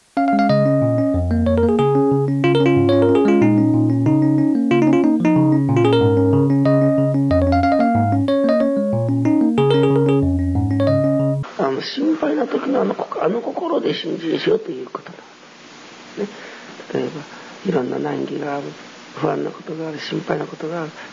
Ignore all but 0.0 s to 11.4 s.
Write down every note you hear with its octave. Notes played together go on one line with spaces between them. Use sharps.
C#4 F5
F5
G#3
F5
C#3 D#5
C#4
A#2
C#4
F2
A#3
F2 C#5
A#4
A#3
G#4
C#3 G#4
C#4
C#3
C#4
C#3 F4
A#4
C#4
F4
G#2
C#4 C#5
A#4
C#4
G#4
G#3 F4
A#2 D#4
C#4
A#2
C#4
C#3 D#4
C#4
C#4
A#3
C#3 F4
D#4
C#4
F4
A#3 D#4
F3 D#4
C#3
C#4
A#2
F4
C#4 G#4
A#4
G#2
C#4
C#3
C#4
C#3 D#5
C#4
C#3
C#4
F2 D#5
C#5
C#4
F5
C#4 F5
D#5
A#3 F5
G#2
C#4
C#4 C#5
A#3 D#5
C#4 C#5
G#3
A#2
C#4
C#4 D#4
A#3
C#3 G#4
C#4 A#4
G#4
C#3
A#4
C#4 G#4
F2
C#4
G#2
C#4
C#5
C#3 D#5
C#4
C#3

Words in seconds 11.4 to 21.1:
あの心配な時のあのあの心で信心しようということだ、ね、例えばいろんな難儀がある不安なことがある心配なことがある。